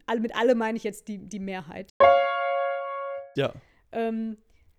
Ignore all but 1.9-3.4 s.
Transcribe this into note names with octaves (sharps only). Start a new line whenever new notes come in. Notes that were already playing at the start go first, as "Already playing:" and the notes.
C#5 F5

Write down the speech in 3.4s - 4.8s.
Ja. Ähm,